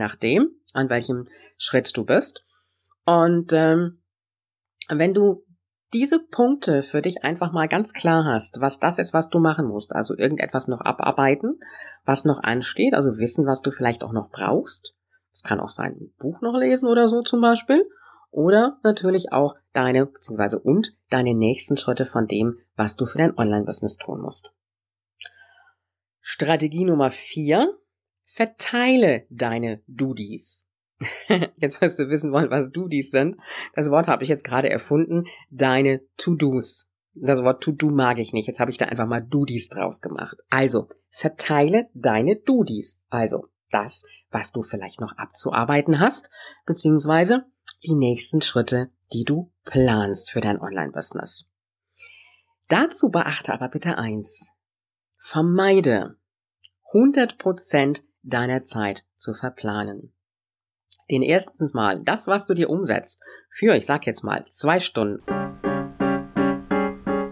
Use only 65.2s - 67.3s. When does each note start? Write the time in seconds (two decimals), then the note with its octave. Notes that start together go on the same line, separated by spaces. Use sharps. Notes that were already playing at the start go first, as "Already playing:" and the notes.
65.28 C#3 G3 C#4 G4
65.64 C#3 G3 C#4 G4
66.00 C#3 G3 C#4 G4
66.36 C#3 G3 C#4 G4
66.71 G3 C#4 G#4
67.07 G3 C#4 G#4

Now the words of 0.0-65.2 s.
nachdem, an welchem Schritt du bist. Und ähm, wenn du diese Punkte für dich einfach mal ganz klar hast, was das ist, was du machen musst, also irgendetwas noch abarbeiten, was noch ansteht, also wissen, was du vielleicht auch noch brauchst. Es kann auch sein, ein Buch noch lesen oder so zum Beispiel. Oder natürlich auch deine, beziehungsweise und deine nächsten Schritte von dem, was du für dein Online-Business tun musst. Strategie Nummer vier. Verteile deine Dudies. Jetzt wirst du wissen wollen, was Dudies sind. Das Wort habe ich jetzt gerade erfunden. Deine To-Dos. Das Wort To-Do mag ich nicht. Jetzt habe ich da einfach mal Dudies draus gemacht. Also, verteile deine Dudies. Also, das, was du vielleicht noch abzuarbeiten hast, beziehungsweise die nächsten Schritte, die du planst für dein Online-Business. Dazu beachte aber bitte eins. Vermeide 100% deiner Zeit zu verplanen. Den erstens mal, das, was du dir umsetzt, für, ich sag jetzt mal, zwei Stunden